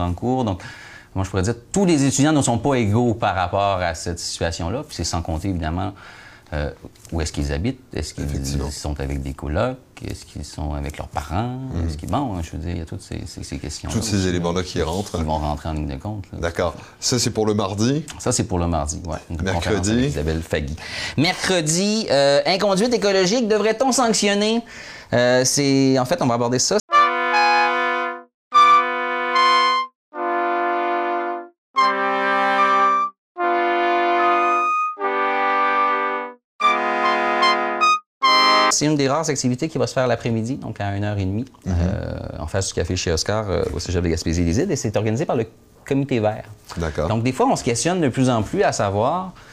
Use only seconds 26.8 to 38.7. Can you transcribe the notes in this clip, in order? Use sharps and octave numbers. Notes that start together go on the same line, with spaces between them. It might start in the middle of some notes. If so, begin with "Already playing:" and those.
B3 F4 D5
G#5
B3 F4 D6
C6
B3 D4 F4
G3 C4 G4 C6
D6
B3 D4 F4
D#6
B3 D4 G4
G#3 B3 F4 D6
C6
C6
D#6
G#3 C4 D#4 G4 C6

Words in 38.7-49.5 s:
C'est une des rares activités qui va se faire l'après-midi, donc à 1h30, euh, en face du café chez Oscar euh, au Cégep de Gaspésie-les-Îles, et c'est organisé par le Comité vert. D'accord. Donc, des fois, on se questionne de plus en plus à savoir